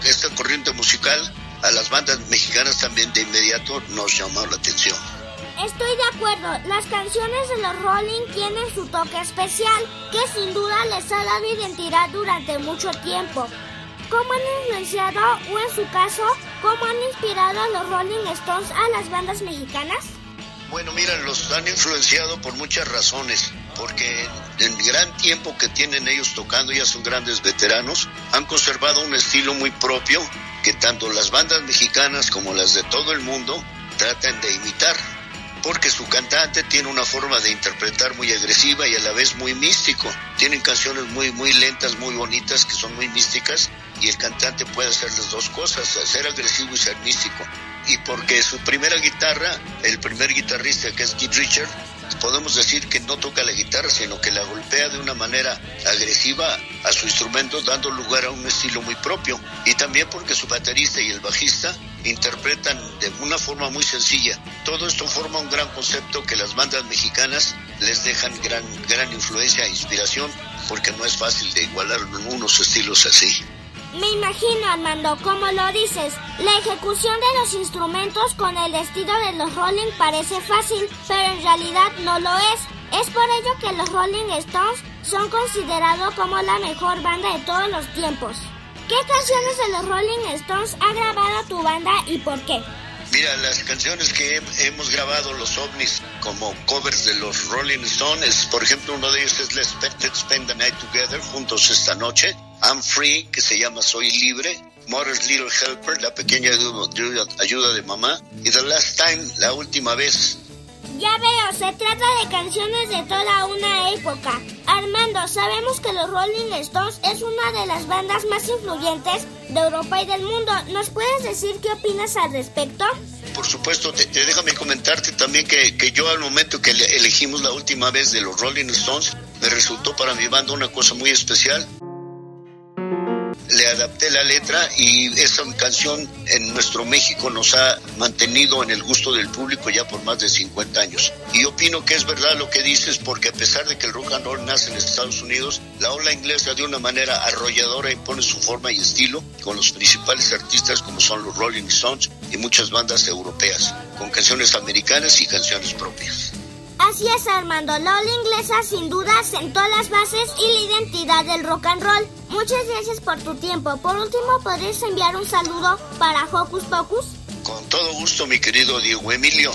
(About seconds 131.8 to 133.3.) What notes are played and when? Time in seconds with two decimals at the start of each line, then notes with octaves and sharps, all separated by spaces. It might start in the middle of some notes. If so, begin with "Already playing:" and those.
Already playing: C#3 F3
132.77 F#3
132.91 F3
133.07 A#3